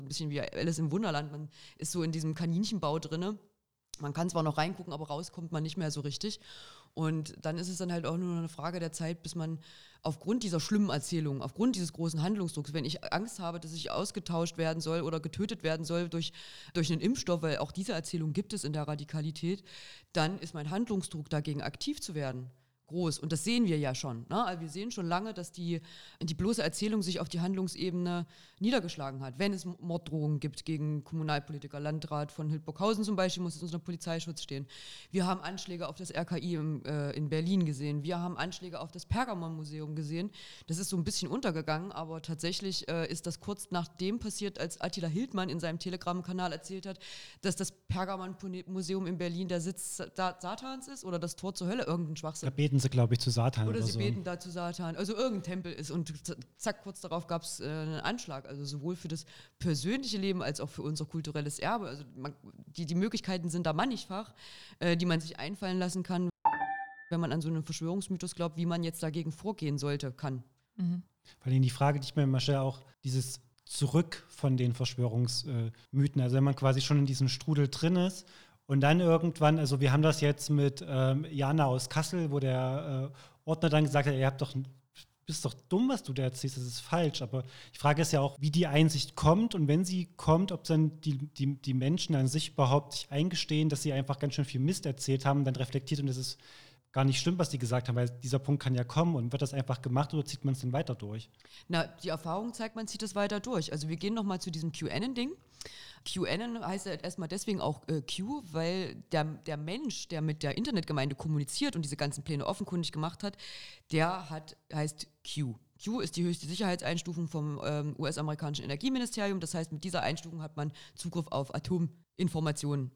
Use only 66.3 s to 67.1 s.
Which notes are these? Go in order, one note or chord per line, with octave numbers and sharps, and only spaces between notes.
A5
A6
G5